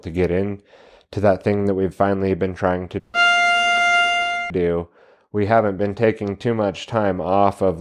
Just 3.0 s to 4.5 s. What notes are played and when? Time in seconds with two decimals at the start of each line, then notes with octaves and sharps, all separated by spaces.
3.16 F5